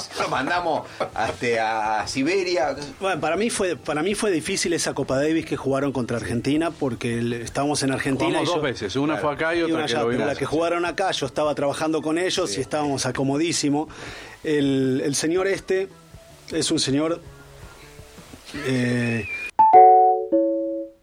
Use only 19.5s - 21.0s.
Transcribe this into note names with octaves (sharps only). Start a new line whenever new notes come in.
A5
F#4 A4 C#5 F#5
E4 C#5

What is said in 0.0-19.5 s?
lo mandamos hasta a Siberia. Bueno, para mí fue para mí fue difícil esa Copa Davis que jugaron contra Argentina porque el- estábamos en Argentina Jugamos y dos yo- veces, una fue acá y y otra una que allá, lo pero vimos. la que jugaron acá, yo estaba trabajando con ellos y estábamos acomodísimo. El, el señor este es un señor eh,